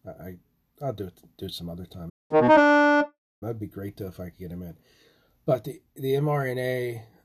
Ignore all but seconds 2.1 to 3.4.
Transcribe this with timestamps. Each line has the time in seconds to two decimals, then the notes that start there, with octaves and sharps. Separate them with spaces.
2.32 D#3
2.40 B2
2.48 D#4
2.56 D4